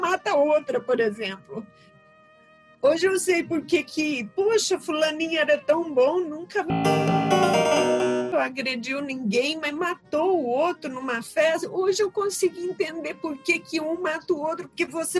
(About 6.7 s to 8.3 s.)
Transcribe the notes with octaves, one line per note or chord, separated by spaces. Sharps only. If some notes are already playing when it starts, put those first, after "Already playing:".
Already playing: A1
D#3 G4
A1
G3 F#4
F4
A#3 D#4
D#4
D4
B2 D#4
B2